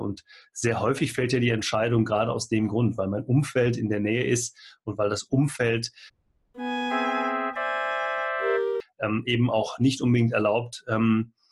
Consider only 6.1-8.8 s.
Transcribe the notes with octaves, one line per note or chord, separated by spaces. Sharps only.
B3 G#5
C4 G#4 E5
C5 D5 E5 G#5
G4 A#4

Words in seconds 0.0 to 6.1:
Und sehr häufig fällt ja die Entscheidung gerade aus dem Grund, weil mein Umfeld in der Nähe ist und weil das Umfeld